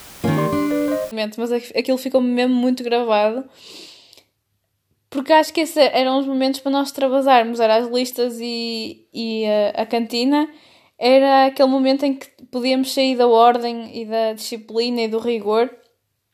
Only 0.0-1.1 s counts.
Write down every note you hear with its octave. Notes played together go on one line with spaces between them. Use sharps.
D#3 A#3 C#4 F4
G4 D5 C6
D4
B4 D5
C5 D#5